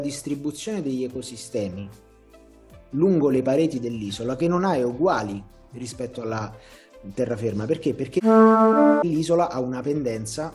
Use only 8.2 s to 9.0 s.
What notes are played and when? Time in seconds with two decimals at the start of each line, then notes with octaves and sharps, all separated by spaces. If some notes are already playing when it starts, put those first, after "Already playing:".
8.21 A3
8.58 A3
8.75 D4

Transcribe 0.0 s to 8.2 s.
distribuzione degli ecosistemi lungo le pareti dell'isola che non ha uguali rispetto alla terraferma. Perché? Perché